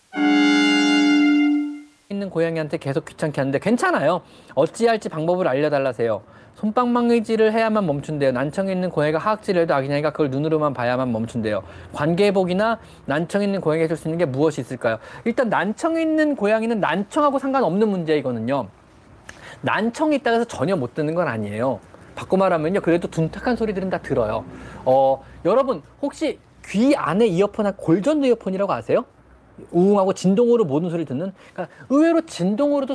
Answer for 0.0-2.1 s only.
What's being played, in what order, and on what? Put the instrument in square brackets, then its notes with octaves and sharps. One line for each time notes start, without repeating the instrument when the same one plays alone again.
[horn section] F#3 G#3 F#5 [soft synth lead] D4 [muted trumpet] F5